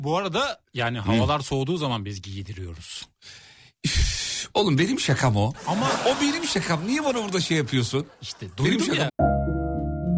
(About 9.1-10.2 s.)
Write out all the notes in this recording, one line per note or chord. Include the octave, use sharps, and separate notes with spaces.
C#2 D#5 F5
E3
D2
F3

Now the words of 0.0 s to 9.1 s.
bu, bu arada yani havalar soğuduğu zaman biz giydiriyoruz. Oğlum benim şakam o. Ama O benim şakam. Niye bana burada şey yapıyorsun? işte benim duydum şakam ya.